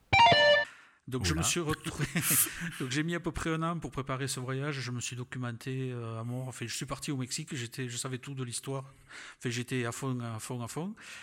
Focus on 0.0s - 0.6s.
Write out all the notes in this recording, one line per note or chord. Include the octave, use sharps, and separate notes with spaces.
G5
A#5
F5
D5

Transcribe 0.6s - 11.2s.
Donc je me suis retrouvé. Donc j'ai mis à peu près un an pour préparer ce voyage. Je me suis documenté euh, à mort. Enfin, je suis parti au Mexique. J'étais, je savais tout de l'histoire. Enfin, j'étais à fond, à fond, à fond.